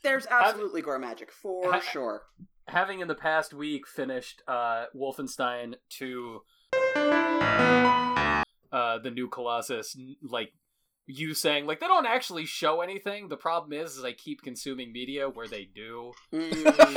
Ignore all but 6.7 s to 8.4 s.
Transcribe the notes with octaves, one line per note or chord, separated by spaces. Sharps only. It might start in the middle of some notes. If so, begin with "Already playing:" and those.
C5
D4
E4
A1
B3
B5
D2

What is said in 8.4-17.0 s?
uh, the new Colossus, like you saying like they don't actually show anything. The problem is, is I keep consuming media where they do Mm.